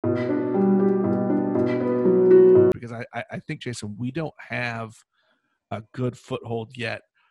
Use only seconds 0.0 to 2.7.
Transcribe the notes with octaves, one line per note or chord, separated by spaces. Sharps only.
B2
D4
G3
G4
B2
D4
B2
B3
F#3
F#4
B2